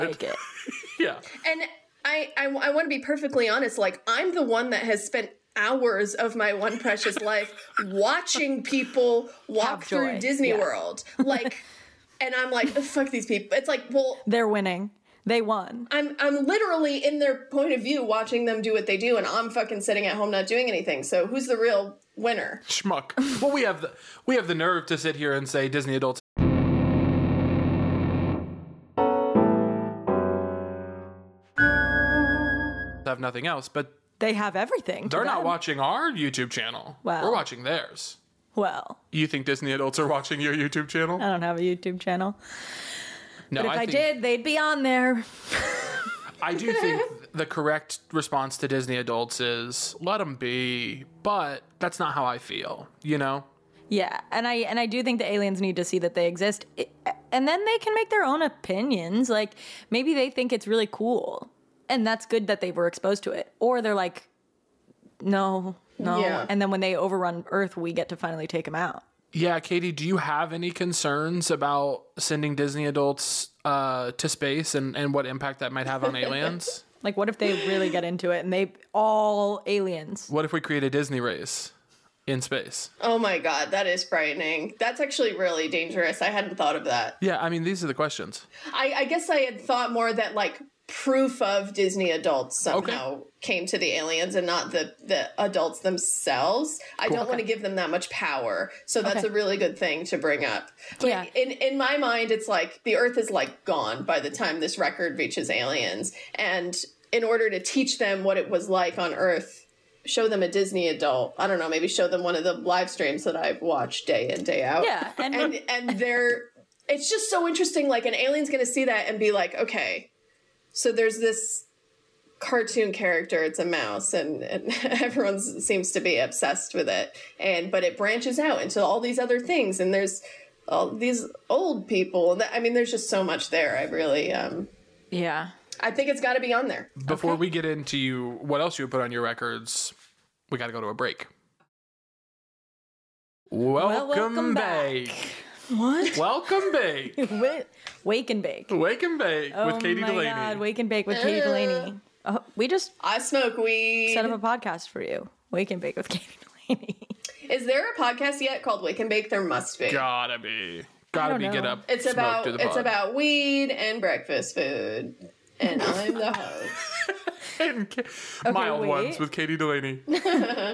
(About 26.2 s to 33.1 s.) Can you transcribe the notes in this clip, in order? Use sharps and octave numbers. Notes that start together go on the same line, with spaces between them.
F#1 E2 C3
B3 C#4 A4 F#5 A#5
A2 E3 G3 A3 B3
F#2 F#3 G3 B3 C#4
B1 F2 D4 F#6 G#6